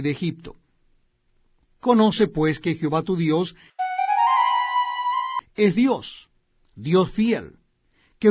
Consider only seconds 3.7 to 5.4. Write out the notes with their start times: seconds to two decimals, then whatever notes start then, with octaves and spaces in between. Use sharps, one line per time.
3.79 F#5
3.98 G5
4.07 G#5
4.17 A#5
4.27 C6
4.37 B5
5.13 C6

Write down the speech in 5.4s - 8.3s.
es Dios, Dios fiel, que